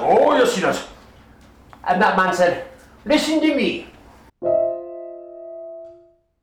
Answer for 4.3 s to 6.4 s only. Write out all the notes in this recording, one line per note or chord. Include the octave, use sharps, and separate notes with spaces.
F4 C5 D#5 E5